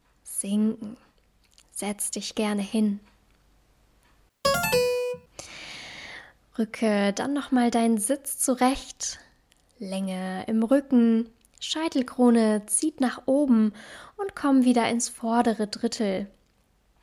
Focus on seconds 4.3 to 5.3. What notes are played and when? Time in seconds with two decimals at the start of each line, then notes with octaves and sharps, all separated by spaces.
4.45 C#5
4.54 F5
4.63 A5
4.73 B4